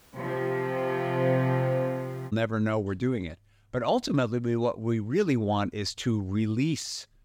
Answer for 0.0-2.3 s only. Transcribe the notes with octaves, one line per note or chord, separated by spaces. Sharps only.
C3 F3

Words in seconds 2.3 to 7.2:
never know we're doing it. But ultimately, what we really want is to release